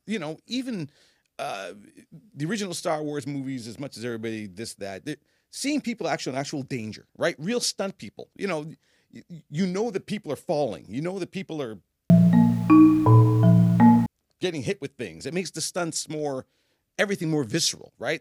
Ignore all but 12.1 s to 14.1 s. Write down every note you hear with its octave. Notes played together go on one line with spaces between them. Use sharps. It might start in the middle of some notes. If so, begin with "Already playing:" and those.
Already playing: A#2 F3
A#3
D#4
A#2
F3
A#3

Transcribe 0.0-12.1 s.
You know, even uh, the original Star Wars movies, as much as everybody this that, seeing people actually in actual danger, right? Real stunt people. You know, you, you know that people are falling. You know that people are